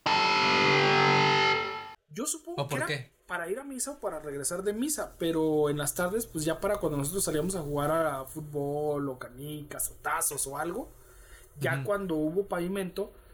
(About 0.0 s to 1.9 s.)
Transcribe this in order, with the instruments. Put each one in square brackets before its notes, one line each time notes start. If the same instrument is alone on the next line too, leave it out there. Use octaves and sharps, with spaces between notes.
[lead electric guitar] G4 A4